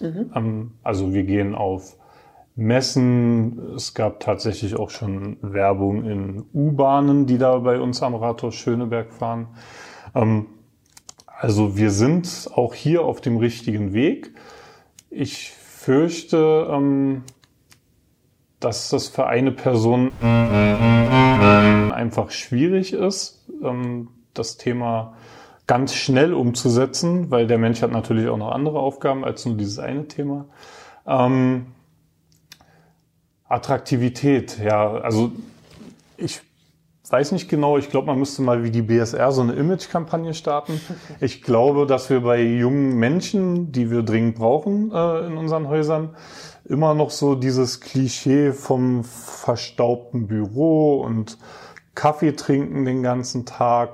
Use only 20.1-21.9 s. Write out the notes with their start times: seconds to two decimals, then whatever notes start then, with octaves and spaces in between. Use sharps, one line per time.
20.21 A#2
20.50 G#2
20.80 A#2
21.10 C3
21.39 G#2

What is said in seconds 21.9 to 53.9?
einfach schwierig ist, ähm, das Thema ganz schnell umzusetzen, weil der Mensch hat natürlich auch noch andere Aufgaben als nur dieses eine Thema. Attraktivität, ja, also ich weiß nicht genau, ich glaube, man müsste mal wie die BSR so eine Image-Kampagne starten. Ich glaube, dass wir bei jungen Menschen, die wir dringend brauchen äh, in unseren Häusern, immer noch so dieses Klischee vom verstaubten Büro und Kaffee trinken den ganzen Tag